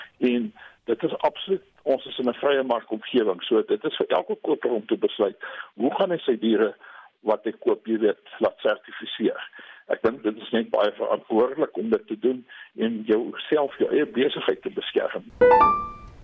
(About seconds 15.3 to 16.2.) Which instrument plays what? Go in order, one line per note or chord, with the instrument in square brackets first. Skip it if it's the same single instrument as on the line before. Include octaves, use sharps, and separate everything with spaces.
[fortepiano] B4
A5
D6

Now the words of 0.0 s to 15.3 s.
En dit is absoluut ons is in 'n vrye markomgewing. So dit is vir elke koper om te besluit hoe gaan hy sy diere wat hy koop, jy weet, laat sertifiseer. Ek dink dit is net baie verantwoordelik om dit te doen en jouself jou eie besigheid te beskerm.